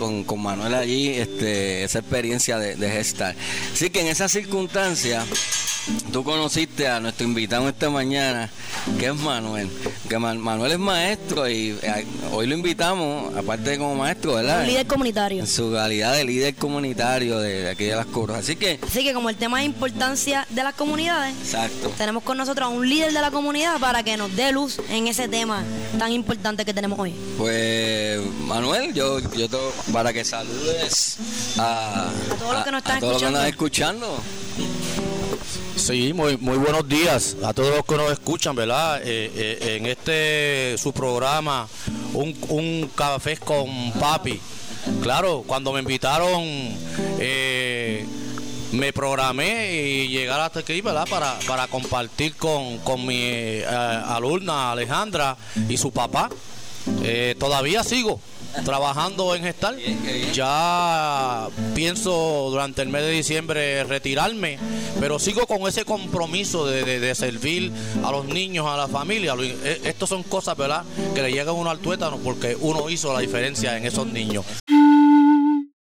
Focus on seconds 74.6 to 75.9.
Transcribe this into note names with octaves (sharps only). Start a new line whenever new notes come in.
D4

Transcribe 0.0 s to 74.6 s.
Con, con Manuel allí, este, esa experiencia de, de gestar. Así que en esa circunstancia, tú conociste a nuestro invitado esta mañana, que es Manuel. Que Man- Manuel es maestro y eh, hoy lo invitamos, aparte de como maestro, ¿verdad? Un líder comunitario. En su calidad de líder comunitario de, aquí de las Curvas. Así que, Así que como el tema es importancia de las comunidades, exacto. tenemos con nosotros a un líder de la comunidad para que nos dé luz en ese tema tan importante que tenemos hoy. Pues Manuel, yo, yo te, para que saludes a, A todos los que nos están a todos los que nos están escuchando. Sí, muy, muy buenos días a todos los que nos escuchan, ¿verdad? Eh, eh, en este su programa, un, café con papi. Claro, cuando me invitaron, eh, me programé y llegar hasta aquí, ¿verdad? Para, para compartir con, con mi alumna Alejandra y su papá. Eh, todavía sigo trabajando en gestal. Ya pienso durante el mes de diciembre retirarme, pero sigo con ese compromiso de, de- de servir a los niños, a la familia. Eh, Estos son cosas, ¿verdad? Que le llegan a uno al tuétano porque uno hizo la diferencia en esos niños.